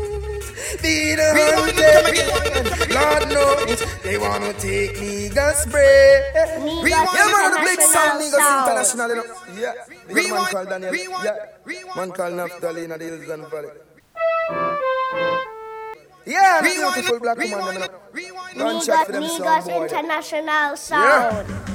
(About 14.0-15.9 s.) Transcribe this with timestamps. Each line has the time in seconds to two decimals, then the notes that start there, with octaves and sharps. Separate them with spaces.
14.17 E5
14.48 E2 C3 F3 A#3 E4 D5
14.79 C5
15.11 A#1 A2 E3 A3 C5
15.44 A4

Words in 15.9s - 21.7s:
Yeah, the beautiful black woman, them, you know. Gunshot for them Niggas, sound Niggas boy. International Yeah, sound.